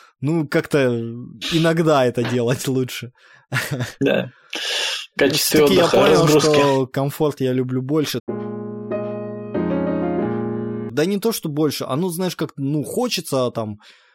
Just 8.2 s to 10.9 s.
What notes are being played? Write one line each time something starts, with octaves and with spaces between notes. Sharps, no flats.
A#2 G#3
A#2 G#3 D#5
F2 F3 G#3 D#4
C#4
D#4
F4
A#2 G#3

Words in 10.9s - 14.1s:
Да не то, что больше, а ну, знаешь, как, ну, хочется там...